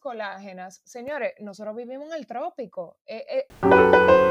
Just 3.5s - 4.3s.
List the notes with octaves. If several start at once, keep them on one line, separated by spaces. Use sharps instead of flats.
F#2 F#3 G4
B4
A4
B4
C5